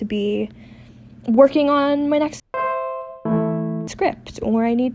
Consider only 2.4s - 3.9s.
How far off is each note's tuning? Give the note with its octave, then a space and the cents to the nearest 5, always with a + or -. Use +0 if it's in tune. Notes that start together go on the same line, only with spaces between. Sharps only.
C5 +0 E5 +0
E3 -20 A3 +0 E4 +0